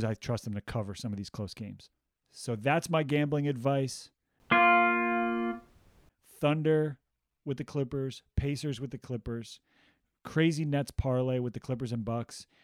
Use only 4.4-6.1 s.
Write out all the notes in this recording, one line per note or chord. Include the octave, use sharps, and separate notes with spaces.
A#3 F4